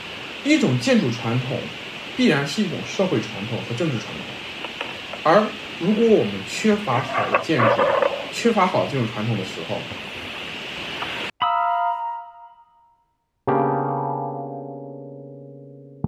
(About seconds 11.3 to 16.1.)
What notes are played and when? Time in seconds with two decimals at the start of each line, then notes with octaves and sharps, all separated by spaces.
11.42 F5 A#5 B5 D#6 E6
13.47 C#3 A#3 B3 D4 G4